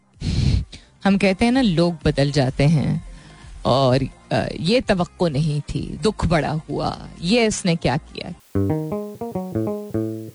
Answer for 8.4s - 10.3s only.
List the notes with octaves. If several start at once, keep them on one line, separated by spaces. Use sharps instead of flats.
G2
D#3
G#3
A#3
F#3
A2
G#3
A2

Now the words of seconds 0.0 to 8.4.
हम कहते हैं ना, लोग बदल जाते हैं और ये तो नहीं थी, दुख बड़ा हुआ, ये इसने क्या किया?